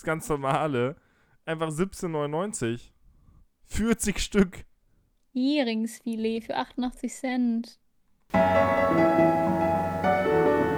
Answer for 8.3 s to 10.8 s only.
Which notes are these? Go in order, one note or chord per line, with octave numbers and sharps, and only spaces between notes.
F#2 E5 G#5
C#5 E5
F#2
C#5 E5
E3
E5 G#5
E3 E5 G#5
F#2
E5 G#5
F#2
F#3 D5 F#5
F#4 A4
E2
D4 F#4
C#3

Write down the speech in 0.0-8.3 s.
ganz normale, einfach 17,99. 40 Stück. Heringsfilet für 88 Cent.